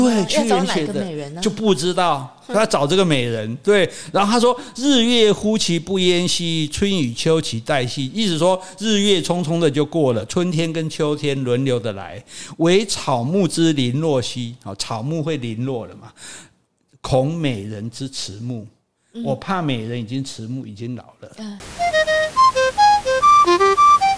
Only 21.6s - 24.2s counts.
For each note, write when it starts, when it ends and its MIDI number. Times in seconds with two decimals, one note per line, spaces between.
21.79 21.91 77
21.92 22.02 75
22.06 22.25 75
22.37 22.48 84
22.55 22.69 72
22.77 22.95 80
23.05 23.19 72
23.22 23.45 86
23.46 23.58 65
23.59 23.73 67
23.77 23.95 86
24.01 24.12 79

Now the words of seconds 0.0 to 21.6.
对，屈原写的美人呢？就不知道 他找这个美人。对，然后他说：“日月忽其不淹兮，春与秋其代兮。”意思说，日月匆匆的就过了，春天跟秋天轮流的来。惟草木之零落兮，好，草木会零落了嘛？恐美人之迟暮，我怕美人已经迟暮，已经老了。